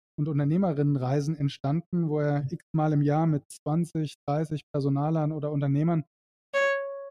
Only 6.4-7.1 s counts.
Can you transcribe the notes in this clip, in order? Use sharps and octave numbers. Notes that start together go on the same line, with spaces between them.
C#5